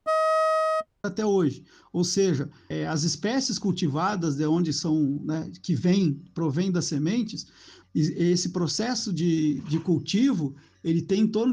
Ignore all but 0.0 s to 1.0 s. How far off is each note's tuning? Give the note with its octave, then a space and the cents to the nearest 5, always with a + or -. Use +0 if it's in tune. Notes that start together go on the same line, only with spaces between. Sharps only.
D#5 +30